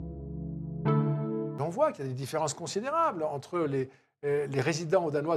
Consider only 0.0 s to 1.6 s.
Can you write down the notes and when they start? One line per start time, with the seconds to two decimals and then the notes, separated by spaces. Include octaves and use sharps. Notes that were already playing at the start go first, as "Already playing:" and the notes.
Already playing: C#2 C#3 E3
0.85 D3 A3 E4 A4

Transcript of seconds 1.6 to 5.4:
on voit qu'il y a des différences considérables entre les, les résidents danois